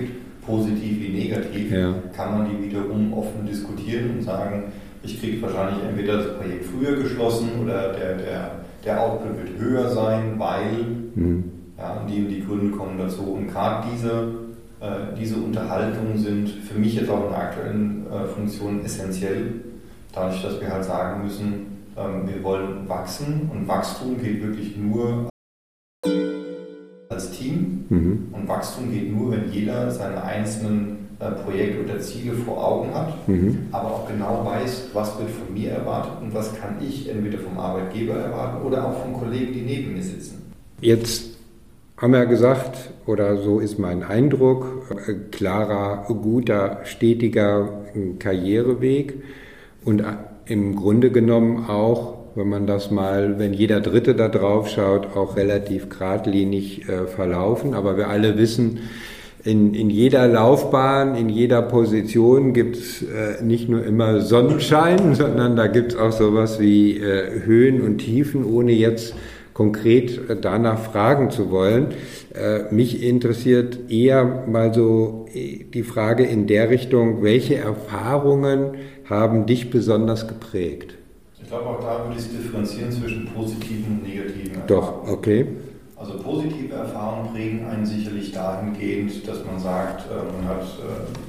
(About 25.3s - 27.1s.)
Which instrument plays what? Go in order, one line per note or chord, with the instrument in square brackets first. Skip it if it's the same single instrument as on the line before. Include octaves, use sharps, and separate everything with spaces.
[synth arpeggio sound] F3 F#3 D4 A4 B4